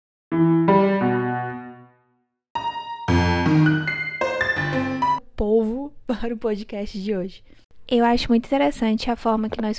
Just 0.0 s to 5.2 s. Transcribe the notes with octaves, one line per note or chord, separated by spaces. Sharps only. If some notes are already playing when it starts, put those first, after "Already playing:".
E3
G3
B2
A#5
F2
D#3
F#6
C7
C5
A6
G1
C4
B5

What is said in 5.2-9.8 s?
povo, para o podcast de hoje. Eu acho muito interessante a forma que nós